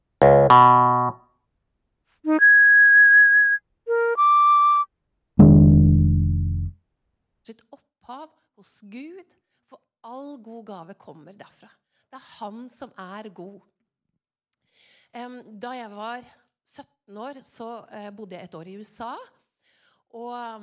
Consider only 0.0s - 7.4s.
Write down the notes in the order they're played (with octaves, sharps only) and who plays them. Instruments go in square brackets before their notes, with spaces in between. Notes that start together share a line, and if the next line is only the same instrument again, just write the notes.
[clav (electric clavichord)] C#2
B2
[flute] D#4
G#6
A#4
D6
[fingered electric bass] F1 D#3 G#3 D4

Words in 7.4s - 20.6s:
sitt opphav hos Gud. For all god gave kommer derfra. Det er Han som er god. Da jeg var 17 år, så eh, bodde jeg et år i USA. Og